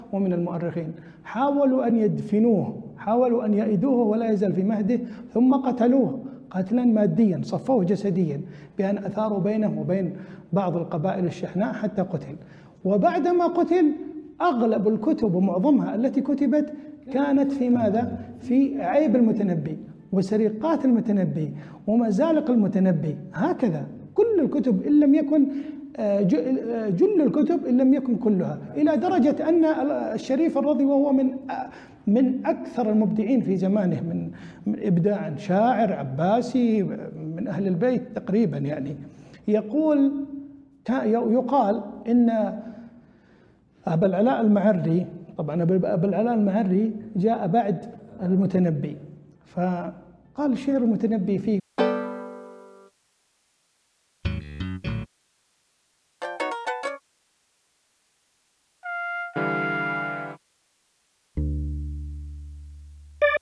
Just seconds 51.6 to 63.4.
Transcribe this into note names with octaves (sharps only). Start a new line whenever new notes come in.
G3 B3 G4 A4 D5
D#2 G#2 F#3
D2
F#2
A#1 A2 D3 F#3
F3 D5 G5
B3 D#4 F#4 C#5
A#4
B4 F#5 A5
C#4 C#5 D5
F5
D3 E3 G3 F5
D2
D5